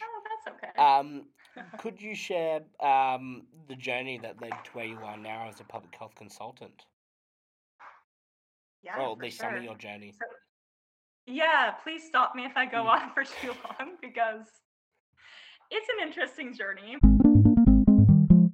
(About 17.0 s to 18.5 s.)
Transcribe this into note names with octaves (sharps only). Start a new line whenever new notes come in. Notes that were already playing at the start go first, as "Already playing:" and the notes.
G#1 G#3 C4
C4
A#3 D4
G#2
A#3 D4
A#3
G#1 G#3 C4
G#3 C4
G#2
D#3 G3
F3 G#3